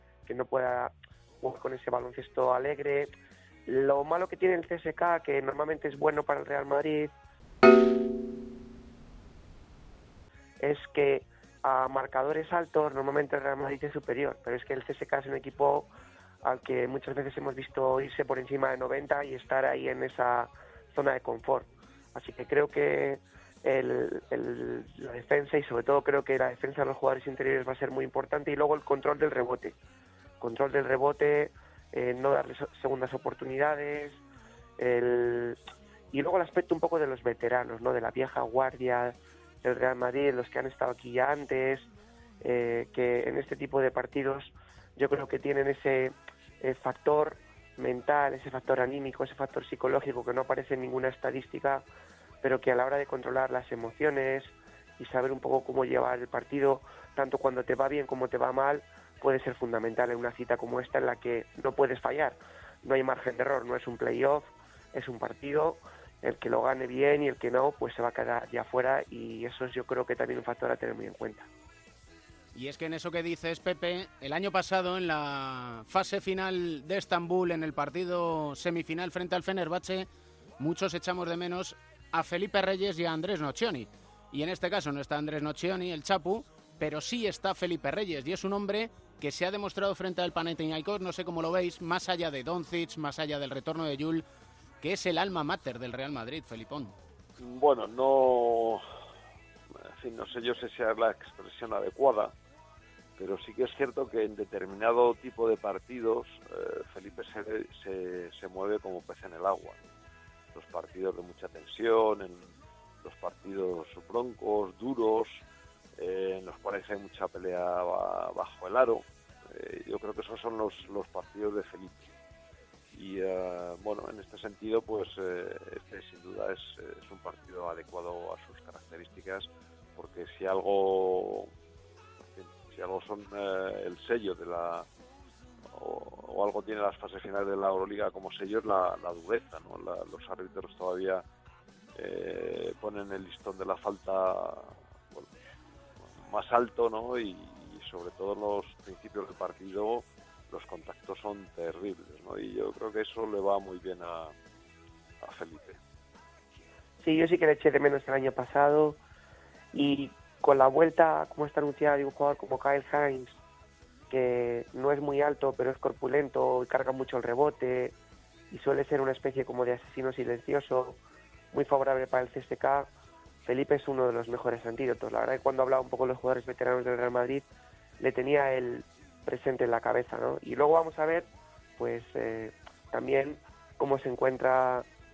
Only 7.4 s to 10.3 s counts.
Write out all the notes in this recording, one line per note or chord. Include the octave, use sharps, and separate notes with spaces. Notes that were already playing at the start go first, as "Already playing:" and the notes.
A#3 C4 F#4 G4 B4 E5